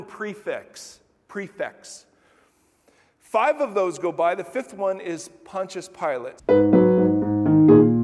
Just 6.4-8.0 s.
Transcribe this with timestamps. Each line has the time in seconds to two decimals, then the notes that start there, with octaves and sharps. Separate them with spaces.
6.49 G#2 B4
6.73 F#3 B4
6.97 G#2
7.22 G#2
7.46 D#3
7.68 A#2 G#4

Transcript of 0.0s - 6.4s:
prefects. Prefects. Five of those go by. The fifth one is Pontius Pilate.